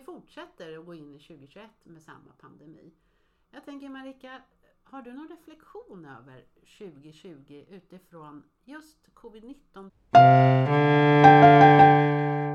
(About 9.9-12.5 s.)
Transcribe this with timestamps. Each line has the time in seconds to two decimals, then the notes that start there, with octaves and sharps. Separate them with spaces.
10.15 C3 F5
10.70 D3
11.24 G5
11.42 F5
11.61 G5
11.79 G5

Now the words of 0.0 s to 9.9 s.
fortsätter att gå in i 2021 med samma pandemi. Jag tänker Marika, har du någon reflektion över 2020 utifrån just covid-19